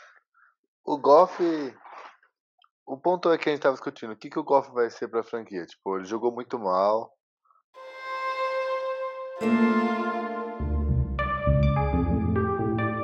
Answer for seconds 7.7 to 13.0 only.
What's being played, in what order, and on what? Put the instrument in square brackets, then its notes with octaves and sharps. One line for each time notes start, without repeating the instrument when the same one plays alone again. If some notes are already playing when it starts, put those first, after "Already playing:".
[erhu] C5
[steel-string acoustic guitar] A3 A#3 D4 [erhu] F4
[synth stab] D2
C2
D5
C#2
D6
G#4
F2
A2
G4
A2
D5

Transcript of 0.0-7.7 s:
O Goff. O ponto é que a gente tava discutindo. O que, que o Goff vai ser pra franquia? Tipo, ele jogou muito mal.